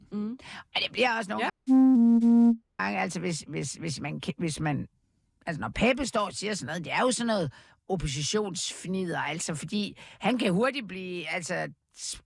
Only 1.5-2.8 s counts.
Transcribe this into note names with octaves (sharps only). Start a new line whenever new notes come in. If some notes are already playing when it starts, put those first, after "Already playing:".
C4
A#3
A#3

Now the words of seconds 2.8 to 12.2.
ja. gange, altså hvis, hvis, hvis, man, hvis man... Altså når Pape står og siger sådan noget, det er jo sådan noget oppositionsfnider, altså fordi han kan hurtigt blive altså